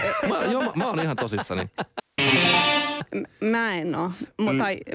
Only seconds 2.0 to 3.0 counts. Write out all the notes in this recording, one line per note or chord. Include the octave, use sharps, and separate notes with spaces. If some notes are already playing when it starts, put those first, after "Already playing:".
C#3
C3
F3
A#3
D4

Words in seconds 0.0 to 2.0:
Mä, joo, mä, mä oon ihan tosissani.